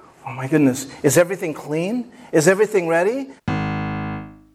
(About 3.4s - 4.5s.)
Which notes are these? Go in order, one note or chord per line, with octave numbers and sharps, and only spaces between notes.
G#1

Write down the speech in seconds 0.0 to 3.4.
oh my goodness, is everything clean? Is everything ready?